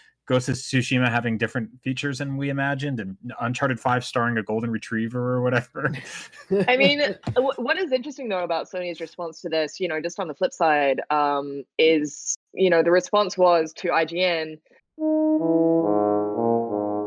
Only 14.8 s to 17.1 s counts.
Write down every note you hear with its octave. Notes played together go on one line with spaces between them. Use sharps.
D#4
E3
G#2
A#2
G#2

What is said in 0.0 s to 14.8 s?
Ghost of Tsushima having different features than we imagined, and Uncharted Five starring a golden retriever or whatever. I mean, what is interesting though about Sony's response to this, you know, just on the flip side, um, is you know the response was to IGN,